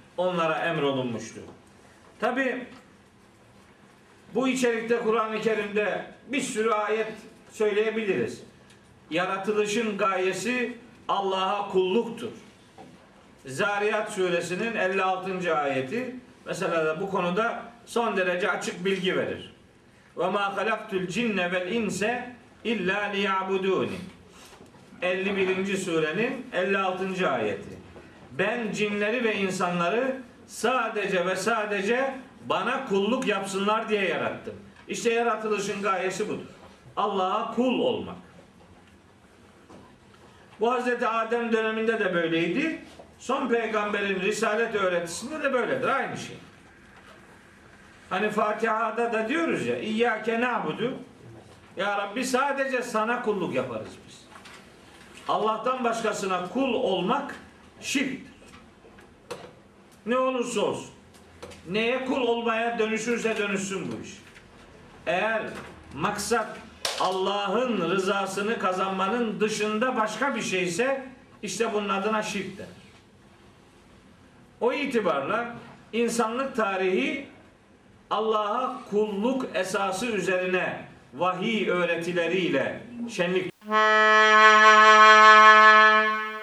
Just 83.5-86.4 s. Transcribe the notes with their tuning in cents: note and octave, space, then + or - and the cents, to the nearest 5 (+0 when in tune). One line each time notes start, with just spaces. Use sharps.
A3 -35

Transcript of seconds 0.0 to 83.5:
onlara emrolunmuştur. Tabi bu içerikte Kur'an-ı Kerim'de bir sürü ayet söyleyebiliriz. Yaratılışın gayesi Allah'a kulluktur. Zariyat suresinin 56. ayeti mesela da bu konuda son derece açık bilgi verir. Ve ma halaktul cinne vel inse illa liyabuduni. 51. surenin 56. ayeti. Ben cinleri ve insanları sadece ve sadece bana kulluk yapsınlar diye yarattım. İşte yaratılışın gayesi budur. Allah'a kul olmak. Bu Hazreti Adem döneminde de böyleydi. Son peygamberin risalet öğretisinde de böyledir. Aynı şey. Hani Fatiha'da da diyoruz ya İyyâke na'budu Ya Rabbi sadece sana kulluk yaparız biz. Allah'tan başkasına kul olmak şirktir. Ne olursa olsun. Neye kul olmaya dönüşürse dönüşsün bu iş. Eğer maksat Allah'ın rızasını kazanmanın dışında başka bir şeyse işte bunun adına şirk denir. O itibarla insanlık tarihi Allah'a kulluk esası üzerine vahiy öğretileriyle şenlik